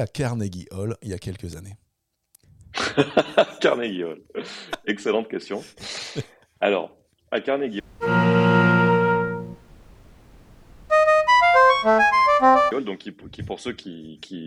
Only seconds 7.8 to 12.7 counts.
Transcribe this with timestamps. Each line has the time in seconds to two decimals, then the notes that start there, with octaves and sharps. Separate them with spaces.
8.03 A#2 F3 F#3 A#4
10.91 D#5
11.07 D#5
11.28 B5
11.42 F5
11.55 C5
11.69 C#6
11.85 A3
11.99 G#5
12.12 C6
12.27 D5
12.41 C4
12.55 D5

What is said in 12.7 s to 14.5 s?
Hall, donc qui, pour ceux qui,